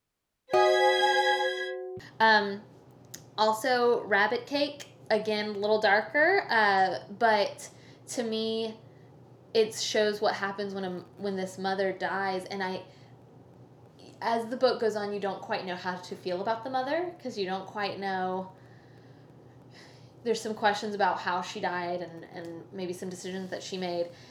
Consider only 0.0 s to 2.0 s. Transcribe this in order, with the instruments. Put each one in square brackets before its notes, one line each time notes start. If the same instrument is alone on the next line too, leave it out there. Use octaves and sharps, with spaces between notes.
[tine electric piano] F#4 F#5 [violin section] C5 G#6 B6 [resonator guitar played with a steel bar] D#5 [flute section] G#5